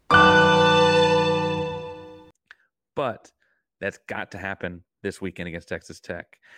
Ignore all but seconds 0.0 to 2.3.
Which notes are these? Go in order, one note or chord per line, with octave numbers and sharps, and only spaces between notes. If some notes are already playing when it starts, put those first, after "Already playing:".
G2 D#3 F#3 B4 A5 D6 F#6